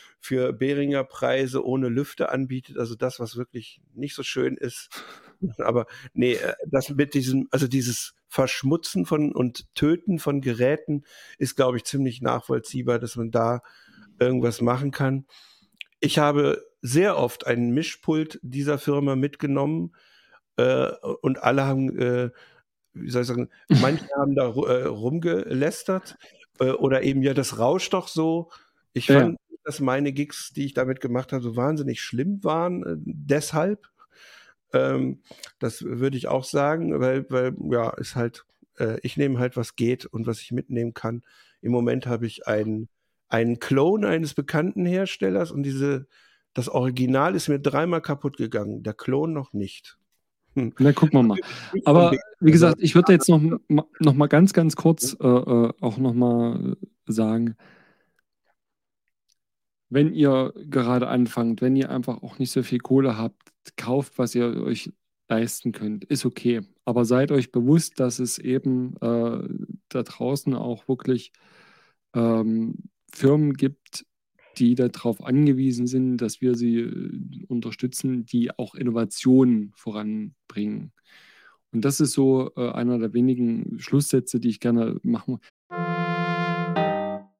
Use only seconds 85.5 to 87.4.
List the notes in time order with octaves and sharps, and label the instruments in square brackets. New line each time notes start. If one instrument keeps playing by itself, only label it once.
[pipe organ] E3 F3 A4 [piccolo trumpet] F4
[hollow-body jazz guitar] G2 D#4 G4